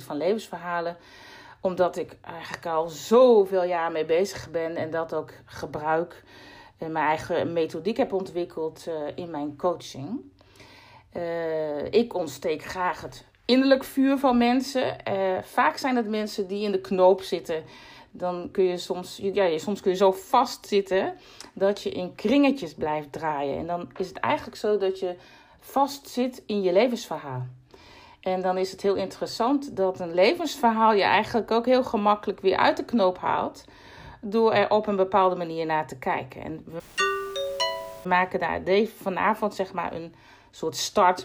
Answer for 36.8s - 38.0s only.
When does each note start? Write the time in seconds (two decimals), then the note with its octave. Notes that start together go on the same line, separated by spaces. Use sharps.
36.98 G4 D6 F#6 A#6 F7
37.36 C#5
37.60 E5 B5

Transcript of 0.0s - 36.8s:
van levensverhalen omdat ik eigenlijk al zoveel jaar mee bezig ben en dat ook gebruik en mijn eigen methodiek heb ontwikkeld uh, in mijn coaching. Uh, ik ontsteek graag het innerlijk vuur van mensen. Uh, vaak zijn het mensen die in de knoop zitten. Dan kun je soms, ja, soms kun je zo vastzitten dat je in kringetjes blijft draaien. En dan is het eigenlijk zo dat je vastzit in je levensverhaal. En dan is het heel interessant dat een levensverhaal je eigenlijk ook heel gemakkelijk weer uit de knoop haalt door er op een bepaalde manier naar te kijken. En we